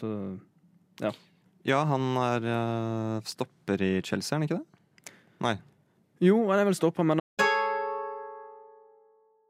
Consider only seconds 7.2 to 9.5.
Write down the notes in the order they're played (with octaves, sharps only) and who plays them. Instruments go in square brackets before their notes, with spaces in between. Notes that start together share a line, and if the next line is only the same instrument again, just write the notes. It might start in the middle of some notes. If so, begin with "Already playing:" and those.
[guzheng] G#4 A4 C#5 G#5